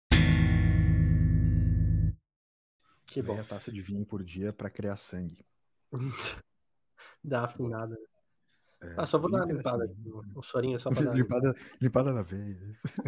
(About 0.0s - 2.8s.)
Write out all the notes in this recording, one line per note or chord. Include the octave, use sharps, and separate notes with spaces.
G#1 E2 B2 D#3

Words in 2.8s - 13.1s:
Que bom. meia taça de vinho por dia pra criar sangue. Dá afinada. É, Ah, só vou dar uma limpada sangue. aqui. no- O sorinho só pra dar uma limpada, limpada na veia.